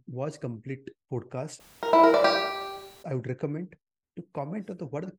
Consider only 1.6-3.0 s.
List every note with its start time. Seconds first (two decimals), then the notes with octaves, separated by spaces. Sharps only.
1.83 A#4
1.93 E4
2.03 A#4
2.14 D5
2.24 G4